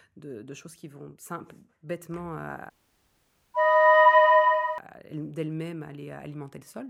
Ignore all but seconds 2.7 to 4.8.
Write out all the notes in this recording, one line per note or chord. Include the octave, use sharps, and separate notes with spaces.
D#5 B5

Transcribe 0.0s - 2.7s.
de, de choses qui vont simple, bêtement